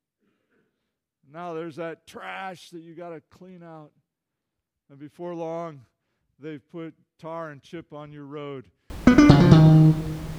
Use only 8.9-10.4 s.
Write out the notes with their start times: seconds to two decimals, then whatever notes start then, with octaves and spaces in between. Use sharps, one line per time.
9.07 B3
9.18 D4
9.29 C#3
9.40 F3
9.51 D#3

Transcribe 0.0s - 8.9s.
Now there's that trash that you got to clean out. And before long, they've put tar and chip on your road,